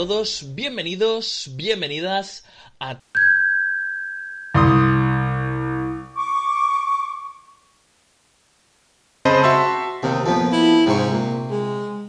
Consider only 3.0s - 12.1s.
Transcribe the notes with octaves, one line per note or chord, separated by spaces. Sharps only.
G6 G#6
C2 C6 D#6
C#6 D6
C#3 C4 C5 D#5 A5 B5
F#4 E5 A5 C6 E6
D#2 C3
F2 A#2 B3
E4
G#2 C3 C#6
A#2
G#3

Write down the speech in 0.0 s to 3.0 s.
todos, bienvenidos, bienvenidas a